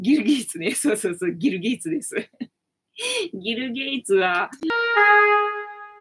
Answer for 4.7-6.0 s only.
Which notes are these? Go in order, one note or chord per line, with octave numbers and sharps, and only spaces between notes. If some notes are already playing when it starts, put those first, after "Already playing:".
Already playing: A#4
G#4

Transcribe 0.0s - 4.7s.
ギル・ゲイツね。そうそうそう、ギル・ゲイツです。ギル・ゲイツは、